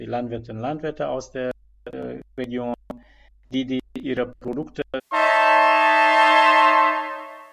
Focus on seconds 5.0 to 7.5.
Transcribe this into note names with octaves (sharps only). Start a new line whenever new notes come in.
D#4 C#5 E5 A5 C6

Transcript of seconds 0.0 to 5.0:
die Landwirte und Landwirte aus der äh, Region, die, die ihre Produkte,